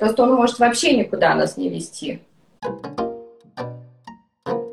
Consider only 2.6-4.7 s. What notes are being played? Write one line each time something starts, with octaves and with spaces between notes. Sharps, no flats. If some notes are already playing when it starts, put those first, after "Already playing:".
C2 B4 G#5
D3 C#4
A#3 C#4 D#4 F4 G4 F5
B2 B3 D4 D5 G5
A#5
C#3 E3 F3 A#3 B3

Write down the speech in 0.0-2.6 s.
просто он может вообще никуда нас не вести.